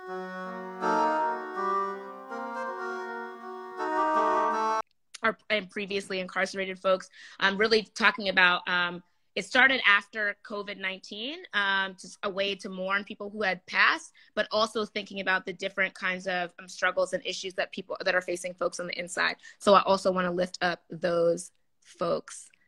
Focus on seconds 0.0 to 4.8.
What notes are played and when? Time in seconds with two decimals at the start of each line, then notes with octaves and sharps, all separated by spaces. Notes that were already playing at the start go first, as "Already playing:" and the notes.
Already playing: F#4
0.08 F#3
0.45 A#3
0.82 D#4 A4
1.19 F#4
1.56 G3 G4
1.93 C4
2.30 A#3 A#4
2.55 C5
2.68 F#4
2.79 A#4
3.04 A#3
3.42 F#4
3.78 D#4 A4
3.91 F#4
3.97 G4
4.15 A3 G4
4.27 F#4
4.34 G4
4.52 A3 A4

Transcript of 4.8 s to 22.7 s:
or and previously incarcerated folks. I'm um, really talking about. It started after COVID 19, um, just a way to mourn people who had passed, but also thinking about the different kinds of um, struggles and issues that people that are facing folks on the inside. So I also want to lift up those folks.